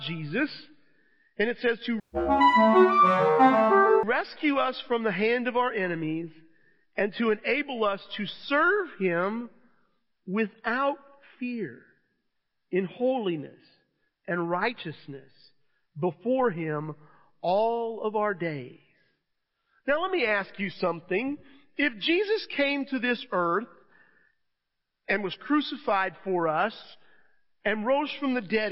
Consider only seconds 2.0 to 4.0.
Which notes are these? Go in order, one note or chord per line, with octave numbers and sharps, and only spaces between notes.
C#2
C#4
B5
A3
F#4
D6
F#3
D#3
C4
A3
G4
A4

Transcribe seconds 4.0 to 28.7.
rescue us from the hand of our enemies and to enable us to serve Him without fear in holiness and righteousness before Him all of our days. Now let me ask you something. If Jesus came to this earth and was crucified for us and rose from the dead